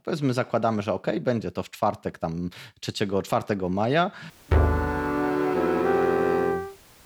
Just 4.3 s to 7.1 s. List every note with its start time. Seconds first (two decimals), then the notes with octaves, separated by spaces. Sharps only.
4.51 G#1 D#2 B2 D3 F#3 D4
5.55 F2 E4
5.83 G4